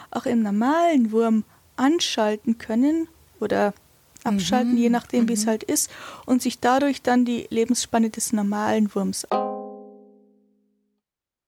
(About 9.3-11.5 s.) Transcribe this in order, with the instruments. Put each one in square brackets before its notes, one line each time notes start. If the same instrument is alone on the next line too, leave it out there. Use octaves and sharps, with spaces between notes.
[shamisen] G#3 B3 C4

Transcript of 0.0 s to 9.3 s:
auch im normalen Wurm anschalten können oder abschalten, mhm. je nachdem, wie es mhm. halt ist, und sich dadurch dann die Lebensspanne des normalen Wurms